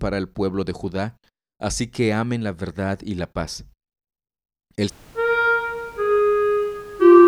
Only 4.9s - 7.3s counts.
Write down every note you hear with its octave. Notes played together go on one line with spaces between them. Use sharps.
A#4
G#4
F4 G4